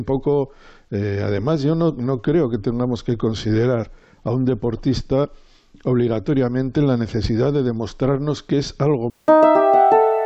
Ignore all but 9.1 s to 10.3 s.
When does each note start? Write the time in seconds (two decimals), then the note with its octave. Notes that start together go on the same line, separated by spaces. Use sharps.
9.28 D#4
9.43 E5
9.55 G4
9.73 F#5
9.91 A4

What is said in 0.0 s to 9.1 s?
poco. Eh, además, yo no, no creo que tengamos que considerar a un deportista obligatoriamente la necesidad de demostrarnos que es algo